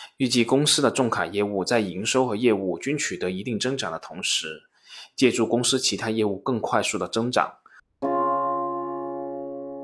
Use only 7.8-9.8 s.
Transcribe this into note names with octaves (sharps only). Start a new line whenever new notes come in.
C#3 F4